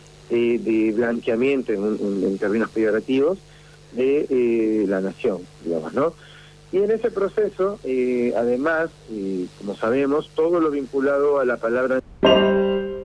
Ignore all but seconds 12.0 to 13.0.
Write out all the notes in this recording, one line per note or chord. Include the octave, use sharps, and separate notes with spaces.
G3 C5 F7